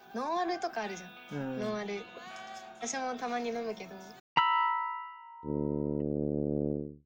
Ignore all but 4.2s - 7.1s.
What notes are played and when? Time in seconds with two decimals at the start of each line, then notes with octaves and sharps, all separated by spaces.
4.37 A#5 B5 E6
5.45 D2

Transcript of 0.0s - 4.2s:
ノンアルとかあるじゃん、うんノンアル。私もたまに飲むけど。